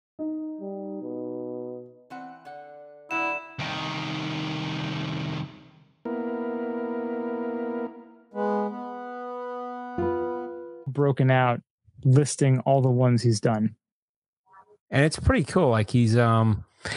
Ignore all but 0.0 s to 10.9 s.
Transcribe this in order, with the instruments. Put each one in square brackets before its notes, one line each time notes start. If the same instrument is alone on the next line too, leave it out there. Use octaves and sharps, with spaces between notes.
[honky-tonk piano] D#4
[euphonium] G3
B2
[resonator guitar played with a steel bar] E3 C4 F#5
D3 F#5
[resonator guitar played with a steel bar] D3 F#3 F#5 [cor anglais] E4 [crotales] E7
[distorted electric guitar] C2 D#3
[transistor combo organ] A#3 B3 E4 A#4
[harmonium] G#3 B3
B3
[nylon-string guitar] F4 B4